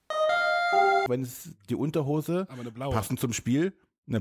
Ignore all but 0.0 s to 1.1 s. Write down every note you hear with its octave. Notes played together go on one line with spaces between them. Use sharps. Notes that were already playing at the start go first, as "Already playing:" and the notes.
D#5
F5
G4 G5